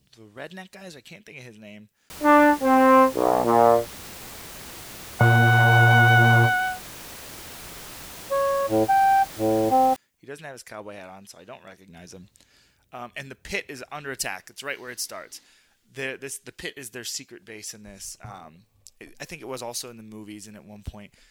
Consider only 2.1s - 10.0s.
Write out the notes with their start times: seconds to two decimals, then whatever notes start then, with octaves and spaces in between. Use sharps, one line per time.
2.22 D4
2.62 C4
3.13 B1
3.45 A#2
5.21 A#2 F#5
8.31 C#5
8.69 A2
8.89 G5
9.38 A2
9.71 C4